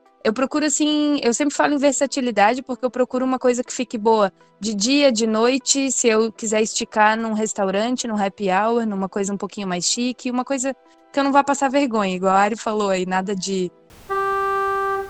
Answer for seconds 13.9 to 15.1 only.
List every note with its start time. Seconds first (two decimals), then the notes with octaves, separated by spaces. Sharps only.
14.10 G4